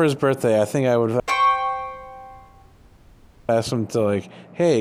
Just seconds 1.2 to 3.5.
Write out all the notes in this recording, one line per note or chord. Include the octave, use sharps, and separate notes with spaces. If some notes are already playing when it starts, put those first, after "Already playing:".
C5 G5 C#6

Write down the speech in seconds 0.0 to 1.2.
his birthday, I think I would have